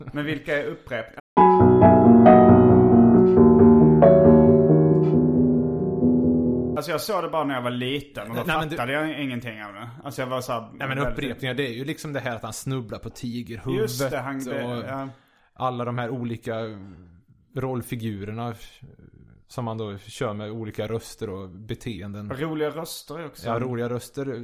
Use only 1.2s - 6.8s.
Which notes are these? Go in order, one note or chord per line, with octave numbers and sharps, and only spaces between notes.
F#3 G#5 B5
B1
B1 E5 G#5
A#2
F#3 D#5 F#5
B1
B1
A#2
F#3
D#2
D#2
D#3
F#3 C#5 E5
D#2
D#2
D#3
F#3
E2
E2
B2
F#3
E2
E2
B2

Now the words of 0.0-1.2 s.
Men vilka är upprepningar?